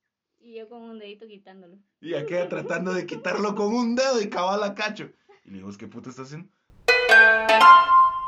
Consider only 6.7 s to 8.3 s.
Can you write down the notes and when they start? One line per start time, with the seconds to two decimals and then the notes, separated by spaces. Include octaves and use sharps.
6.88 B4
7.09 A3 G6
7.49 A3 A4
7.61 C6 F6